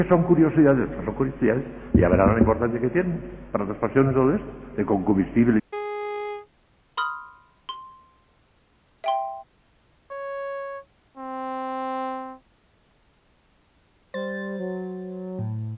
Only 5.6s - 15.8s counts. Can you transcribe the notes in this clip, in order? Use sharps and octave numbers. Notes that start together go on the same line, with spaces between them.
G#4
B5 C6 D#6 F6
C6
E5 G5 C6
C#5
C4
G3 C5 A6
F#3
A2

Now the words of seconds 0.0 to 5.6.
son curiosidades, son curiosidades. Y ya verán la importancia que tienen para las pasiones todo esto. De concupiscible